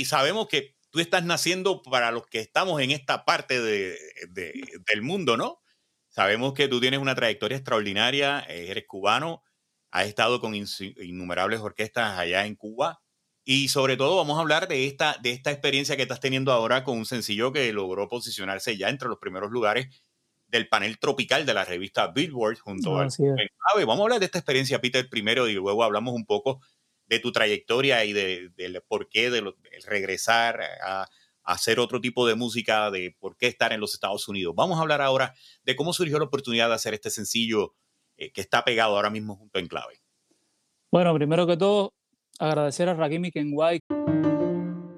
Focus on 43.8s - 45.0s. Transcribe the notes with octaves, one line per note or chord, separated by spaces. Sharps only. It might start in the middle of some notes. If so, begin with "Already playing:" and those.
D4
D#3
D4
F3